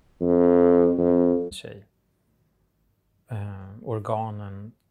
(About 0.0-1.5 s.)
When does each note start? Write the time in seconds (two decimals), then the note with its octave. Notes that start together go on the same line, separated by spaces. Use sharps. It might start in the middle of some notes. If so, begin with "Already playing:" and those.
0.21 F2
0.98 F2